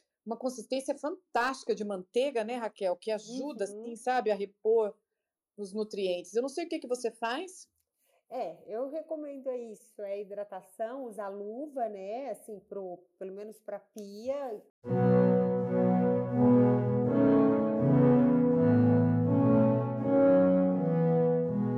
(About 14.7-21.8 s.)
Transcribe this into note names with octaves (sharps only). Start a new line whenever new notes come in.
B2 F#3 B3
B2 F#3 B3
B2 G#3 B3
D#3 A3 C#4
C#3 E3 B3
A2 E3 B3
B2 A3 C#4
D#3 F#3 C#4
E3 B3
B2 G#3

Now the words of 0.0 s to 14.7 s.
uma consistência fantástica de manteiga, né, Raquel? Que ajuda, uhum. assim, sabe, a repor os nutrientes. Eu não sei o que, que você faz. É, eu recomendo isso, é hidratação, usar luva, né, assim, pro, pelo menos para pia,